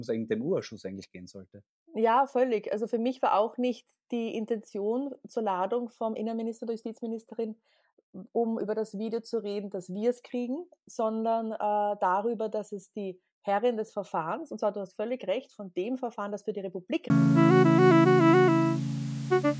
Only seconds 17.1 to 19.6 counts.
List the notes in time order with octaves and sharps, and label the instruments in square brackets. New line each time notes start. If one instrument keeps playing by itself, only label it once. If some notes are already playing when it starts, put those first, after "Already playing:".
Already playing: [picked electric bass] C#3 E3 A3 C#4
[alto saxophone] E4
F#4
E4
F#4
E4
F#4
E4
F#4
E4
F#4
D4